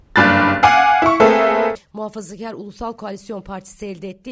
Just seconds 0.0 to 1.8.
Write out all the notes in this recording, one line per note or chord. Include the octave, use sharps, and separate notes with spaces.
F#1 G2 D4 B5 F#6 A6
F5 F#5 G#5 D6
E4 C#6
A3 A#3 C4 G#4 A4 B4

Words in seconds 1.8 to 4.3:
Muhafazakar Ulusal Koalisyon Partisi elde etti.